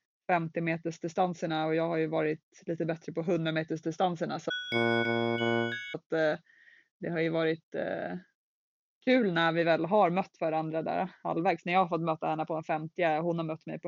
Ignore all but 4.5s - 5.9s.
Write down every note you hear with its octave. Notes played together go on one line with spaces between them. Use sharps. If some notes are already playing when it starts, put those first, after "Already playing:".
Already playing: F#6
A#2 C#7
A#2 C#7
A#2 F#7
G#6